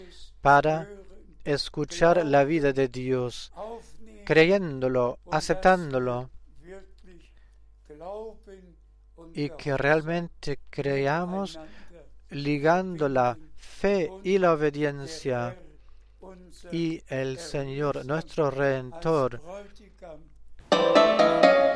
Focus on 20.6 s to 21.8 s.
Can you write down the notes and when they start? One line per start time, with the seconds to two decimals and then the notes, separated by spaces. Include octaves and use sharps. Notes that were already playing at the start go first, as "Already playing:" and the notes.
20.72 E3 C5 D5
20.95 A3 D5 E5
21.19 E3 D#5 F5
21.43 C#4 D#5 F5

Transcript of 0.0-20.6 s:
para escuchar la vida de Dios, creyéndolo, aceptándolo y que realmente creamos ligando la fe y la obediencia y el Señor, nuestro Redentor,